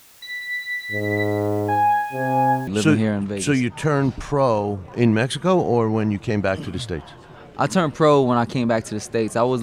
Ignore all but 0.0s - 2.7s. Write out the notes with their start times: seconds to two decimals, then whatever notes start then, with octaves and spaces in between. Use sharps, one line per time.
0.22 B6
0.91 G#2
1.68 G#5
2.12 C3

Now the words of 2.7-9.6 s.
Living here in Vegas. So you turned pro in Mexico, or when you came back to the states? I turned pro when I came back to the states. I was